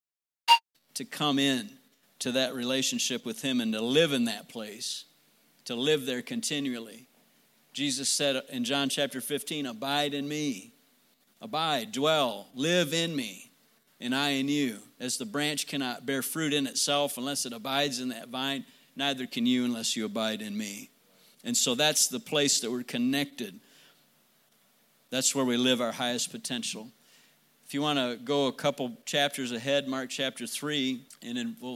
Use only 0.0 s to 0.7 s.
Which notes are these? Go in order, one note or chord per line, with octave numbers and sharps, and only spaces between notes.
A#5